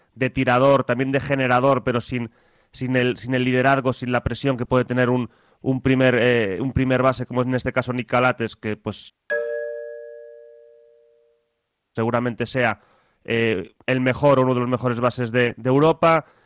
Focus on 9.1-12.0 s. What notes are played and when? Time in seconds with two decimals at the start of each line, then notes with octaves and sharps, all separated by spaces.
9.30 A#4 D5 G#6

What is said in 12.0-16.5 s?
seguramente sea eh, el mejor o uno de los mejores bases de, de Europa